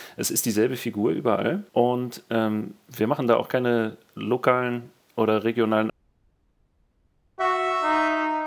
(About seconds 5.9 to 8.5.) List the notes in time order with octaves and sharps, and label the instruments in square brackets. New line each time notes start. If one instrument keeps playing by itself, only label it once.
[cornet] F#4 [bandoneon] E5
[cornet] D#4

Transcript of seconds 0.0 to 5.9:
es ist dieselbe Figur überall und ähm, wir machen da auch keine lokalen oder regionalen